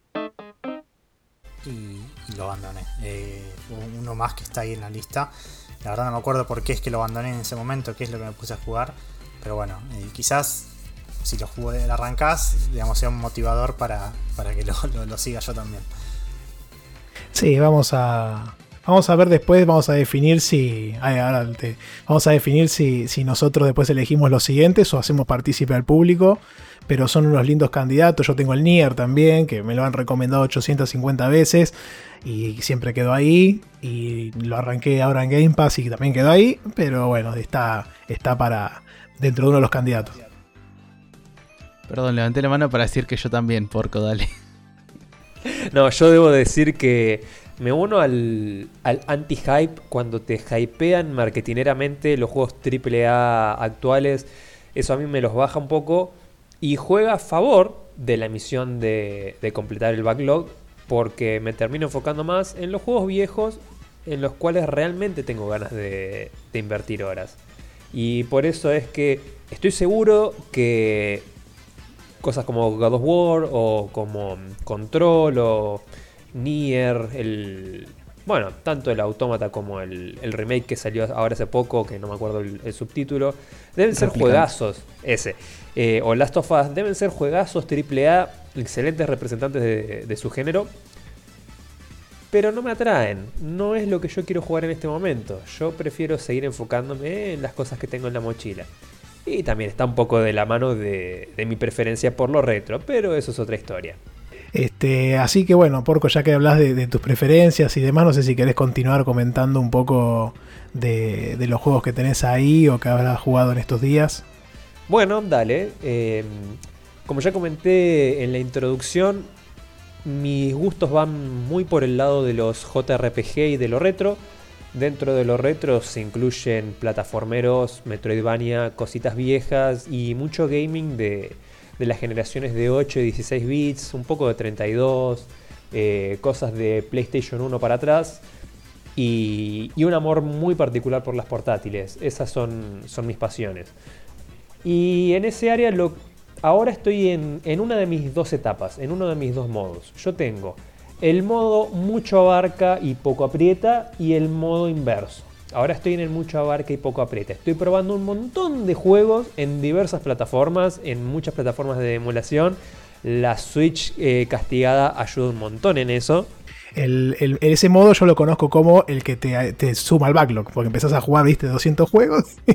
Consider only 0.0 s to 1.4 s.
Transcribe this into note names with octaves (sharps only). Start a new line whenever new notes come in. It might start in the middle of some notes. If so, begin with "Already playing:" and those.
A3 D#4
G#3
C4 D#4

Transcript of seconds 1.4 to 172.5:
y, lo abandoné. Eh, uno más que está ahí en la lista. La verdad no me acuerdo por qué es que lo abandoné en ese momento, qué es lo que me puse a jugar. Pero bueno, quizás si lo, jugué, arrancás, digamos, sea un motivador para, para que lo, lo, siga yo también. Sí, vamos a, Vamos a ver después, vamos a definir si. vamos a definir si, si, nosotros después elegimos los siguientes o hacemos partícipe al público. Pero son unos lindos candidatos. Yo tengo el Nier también, que me lo han recomendado 850 veces. Y siempre quedó ahí. Y lo arranqué ahora en Game Pass y también quedó ahí. Pero bueno, está, está para dentro de uno de los candidatos. Perdón, levanté la mano para decir que yo también, porco, dale. No, yo debo decir que me uno al, al anti-hype cuando te hypean marketineramente los juegos AAA actuales. Eso a mí me los baja un poco y juega a favor de la misión de, completar el backlog porque me termino enfocando más en los juegos viejos en los cuales realmente tengo ganas de, de invertir horas. Y por eso es que estoy seguro que cosas como God of War o como Control o Nier, el... Bueno, tanto el Autómata como el, el remake que salió ahora hace poco, que no me acuerdo el, el subtítulo, deben ser Replicante. juegazos, ese. Eh, o Last of Us, deben ser juegazos AAA, excelentes representantes de, de su género, pero no me atraen. No es lo que yo quiero jugar en este momento. Yo prefiero seguir enfocándome en las cosas que tengo en la mochila. Y también está un poco de la mano de, de mi preferencia por lo retro, pero eso es otra historia. Este, así que bueno, Porco, ya que hablas de, tus preferencias y demás, no sé si querés continuar comentando un poco de, los juegos que tenés ahí o que habrás jugado en estos días. Bueno, dale. eh, como ya comenté en la introducción, mis gustos van muy por el lado de los JRPG y de lo retro. Dentro de lo retro se incluyen plataformeros, Metroidvania, cositas viejas y mucho gaming de, de las generaciones de 8 y 16 bits, un poco de 32, eh, cosas de PlayStation 1 para atrás y, y un amor muy particular por las portátiles. Esas son, son mis pasiones. Y en ese área lo, ahora estoy en, en una de mis dos etapas, en uno de mis dos modos. Yo tengo el modo mucho abarca y poco aprieta y el modo inverso. Ahora estoy en el mucho abarca y poco aprieta. Estoy probando un montón de juegos en diversas plataformas, en muchas plataformas de emulación. La Switch eh, castigada ayuda un montón en eso. El, el- ese modo yo lo conozco como el que te, te suma al backlog, porque empezás a jugar, viste, 200 juegos.